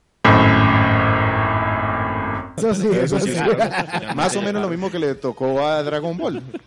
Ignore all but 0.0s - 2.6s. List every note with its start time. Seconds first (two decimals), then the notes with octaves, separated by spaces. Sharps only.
0.25 G#1 F#2 A2